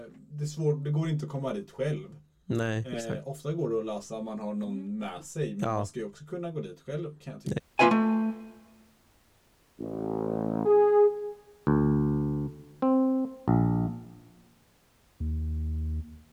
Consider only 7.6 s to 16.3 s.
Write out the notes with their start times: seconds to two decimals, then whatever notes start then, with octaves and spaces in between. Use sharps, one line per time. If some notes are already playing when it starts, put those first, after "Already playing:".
7.79 A#3 F4 B4 E5 G#5
7.91 A3
9.80 A1
10.66 G#4
11.67 D2
12.82 C4
13.48 A#1
15.20 D#2